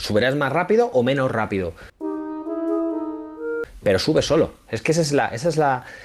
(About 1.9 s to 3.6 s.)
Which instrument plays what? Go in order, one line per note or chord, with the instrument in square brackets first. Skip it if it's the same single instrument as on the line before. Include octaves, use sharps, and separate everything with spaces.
[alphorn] D#4 [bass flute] G4
[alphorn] E4 [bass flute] G#4
[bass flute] G#4
[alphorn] D#4 [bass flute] A4
[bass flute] A#4